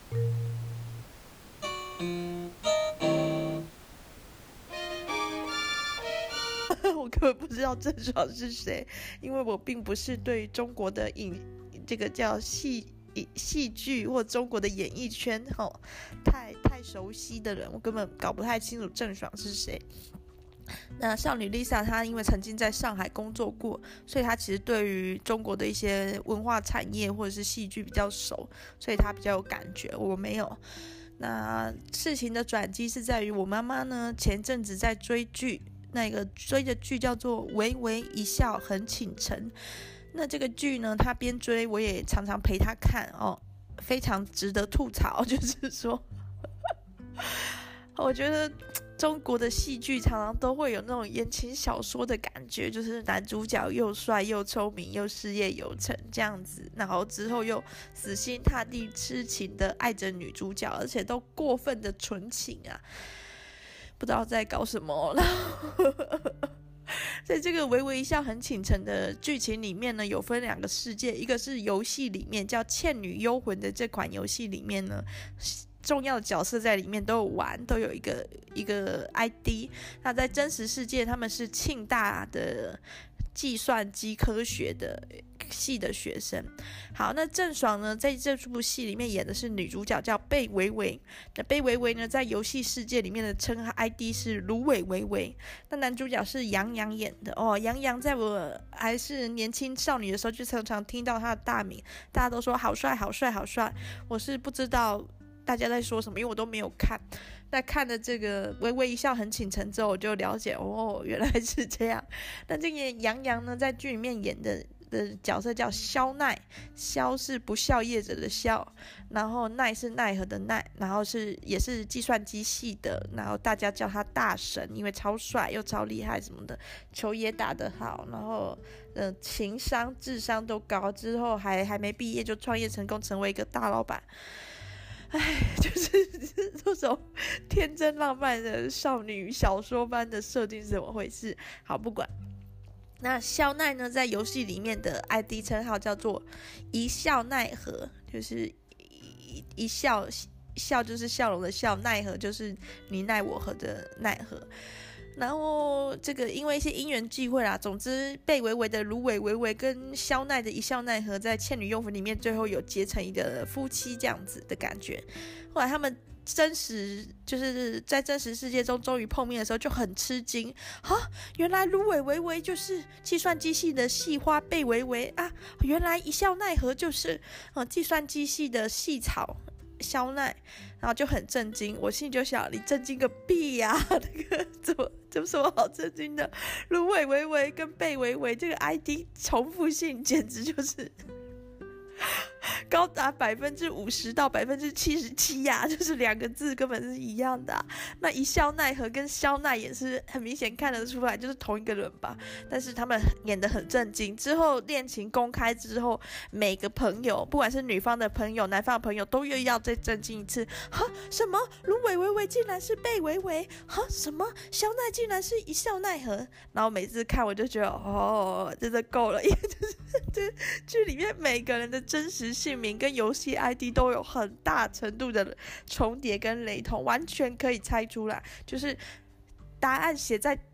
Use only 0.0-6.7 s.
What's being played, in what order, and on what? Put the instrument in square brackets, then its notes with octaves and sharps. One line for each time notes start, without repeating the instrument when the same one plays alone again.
[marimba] A#2 A#4
[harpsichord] F#4 D5
F3
A#4 D#5 E5 A5
A2 C3 D#3 F#3
[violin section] F4 D#5
D#4 G#4 D6
D6 F6 A6
A#4 D#5 E5
A#4 D6 F6 F#6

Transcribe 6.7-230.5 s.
我根本不知道郑爽是谁，因为我并不是对中国的影这个叫戏。戏剧或中国的演艺圈，吼，太太熟悉的人，我根本搞不太清楚郑爽是谁。那少女 Lisa 她因为曾经在上海工作过，所以她其实对于中国的一些文化产业或者是戏剧比较熟，所以她比较有感觉。我没有。那事情的转机是在于我妈妈呢，前阵子在追剧，那个追的剧叫做《微微一笑很倾城》。那这个剧呢，他边追我也常常陪他看哦，非常值得吐槽。就是说，我觉得中国的戏剧常常都会有那种言情小说的感觉，就是男主角又帅又聪明又事业有成这样子，然后之后又死心塌地痴情的爱着女主角，而且都过分的纯情啊，不知道在搞什么了。在这个微微一笑很倾城的剧情里面呢，有分两个世界，一个是游戏里面叫《倩女幽魂》的这款游戏里面呢，重要的角色在里面都有玩，都有一个一个 ID。那在真实世界，他们是庆大的计算机科学的。系的学生，好，那郑爽呢，在这部戏里面演的是女主角，叫贝维维。那贝维维呢，在游戏世界里面的称号 ID 是芦苇维维。那男主角是杨洋演的哦，杨洋在我还是年轻少女的时候，就常常听到他的大名，大家都说好帅，好帅，好帅。我是不知道大家在说什么，因为我都没有看。那看了这个微微一笑很倾城之后，我就了解哦，原来是这样。那这个杨洋呢，在剧里面演的。的角色叫肖奈，肖是不孝业者的肖，然后奈是奈何的奈，然后是也是计算机系的，然后大家叫他大神，因为超帅又超厉害什么的，球也打得好，然后呃情商智商都高，之后还还没毕业就创业成功，成为一个大老板。唉，就是这种天真浪漫的少女小说般的设定是怎么回事？好，不管。那肖奈呢，在游戏里面的 ID 称号叫做 一笑奈何，就是一一笑笑就是笑容的笑，奈何就是你奈我何的奈何。然后这个因为一些因缘际会啦，总之贝维维的芦苇维维跟肖奈的一笑奈何，在《倩女幽魂》里面最后有结成一个夫妻这样子的感觉。后来他们。真实就是在真实世界中终于碰面的时候就很吃惊啊！原来芦苇维维就是计算机系的系花贝维维啊！原来一笑奈何就是啊计算机系的系草肖奈，然后就很震惊。我心里就想：你震惊个屁呀、 那个怎么怎么什么好震惊的？芦苇维维跟贝维维这个 ID 重复性简直就是。高达百分之五十到百分之七十七呀， 就是两个字根本是一样的。那一笑奈何跟肖奈也是很明显看得出来，就是同一个人吧。但是他们演得很震惊。之后恋情公开之后，每个朋友，不管是女方的朋友、男方的朋友，都又要再震惊一次。哈，什么芦苇维维竟然是贝维维？哈，什么肖奈竟然是一笑奈何？然后每次看我就觉得，哦，真的够了，因为就是这 剧里面每个人的真实姓名跟游戏 ID 都有很大程度的 重叠跟雷同，完全可以猜出来，就是答案写在